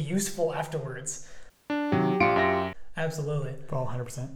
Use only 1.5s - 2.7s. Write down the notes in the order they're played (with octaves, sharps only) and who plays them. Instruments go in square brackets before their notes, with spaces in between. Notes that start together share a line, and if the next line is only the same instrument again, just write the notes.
[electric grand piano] D4
[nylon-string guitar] C3 D#3 [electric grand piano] F#3 [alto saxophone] G4
[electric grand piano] A#1 C#7 D7 [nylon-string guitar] F4
[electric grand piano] F#2 E5 A#6